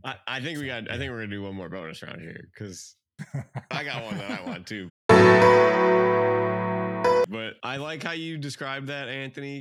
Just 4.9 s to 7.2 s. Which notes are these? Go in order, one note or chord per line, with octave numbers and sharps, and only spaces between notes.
A2 F#3 B3 A4
B4
B4